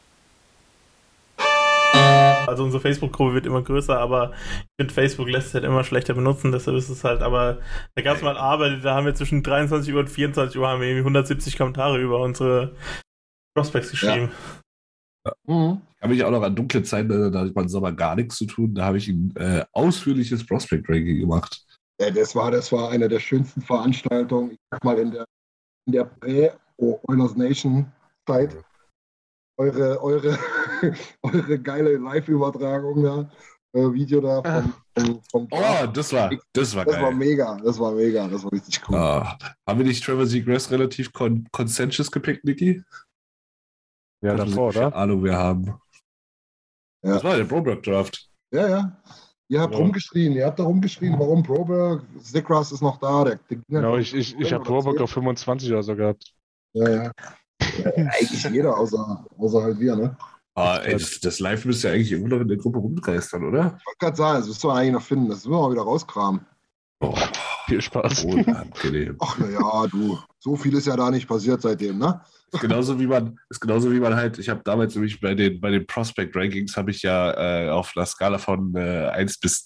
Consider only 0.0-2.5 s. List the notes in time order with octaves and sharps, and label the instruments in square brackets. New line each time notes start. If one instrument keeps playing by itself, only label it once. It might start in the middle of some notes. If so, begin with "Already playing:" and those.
[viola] D5 A5
[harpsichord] C#3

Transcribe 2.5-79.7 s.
Also unsere Facebook-Gruppe wird immer größer, aber ich finde, Facebook lässt es halt immer schlechter benutzen, deshalb ist es halt, aber da gab es mal Arbeit, da haben wir zwischen 23 Uhr und 24 Uhr haben wir irgendwie 170 Kommentare über unsere Prospects geschrieben. Mhm. Ich kann mich auch noch an dunkle Zeiten erinnern, da hatte man Sommer gar nichts zu tun. Da habe ich ein äh, ausführliches Prospect-Ranking gemacht. Ja, das war, das war eine der schönsten Veranstaltungen, ich sag mal, in der, in der Prä-Oilers Nation-Zeit. Eure, eure, eure geile Live-Übertragung da, äh, Video da vom, vom, vom Oh, das war, das war Das war geil. mega, das war mega, das war richtig cool. Ah, haben wir nicht Trevor Seagrass relativ kon consensus gepickt, Niki? Ja, davor, oder? Ahnung, wir haben. Ja. Das war der Broberg Draft. Ja, ja. Ihr habt Ja. rumgeschrien, ihr habt da rumgeschrien, warum Broberg, Zickras ist noch da. Der, der Genau, ich, ich, ich habe zehn. auf 25 oder so gehabt. Ja, ja. eigentlich jeder, außer, außer halt wir, ne? Ah, ey, das, das Live müsste ja eigentlich immer noch in der Gruppe rumgeistern, oder? Ich wollte gerade sagen, das müssen wir eigentlich noch finden, das müssen wir mal wieder rauskramen. Oh, Viel Spaß. unangenehm. Ach, na ja, du, so viel ist ja da nicht passiert seitdem, ne? Ist genauso wie man, ist genauso wie man halt, ich habe damals nämlich bei den, bei den Prospect Rankings habe ich ja äh, auf einer Skala von äh, 1 bis